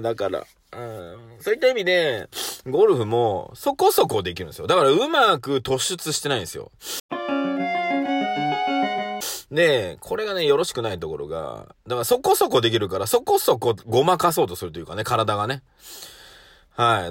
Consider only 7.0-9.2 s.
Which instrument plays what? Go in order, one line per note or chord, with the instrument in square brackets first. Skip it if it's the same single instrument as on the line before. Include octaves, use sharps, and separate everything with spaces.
[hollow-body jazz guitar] F4 [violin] D5
[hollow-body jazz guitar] C#4
F#3
[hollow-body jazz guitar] F#3 [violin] F5
[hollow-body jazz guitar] F4
C#4
[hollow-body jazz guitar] C#4 [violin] F#5
[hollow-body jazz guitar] G#3
D3
G#4
C#4
G#3
G#3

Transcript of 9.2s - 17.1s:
で、これがね、よろしくないところが、だからそこそこできるから、そこそこごまかそうとするというかね、体がね。はい。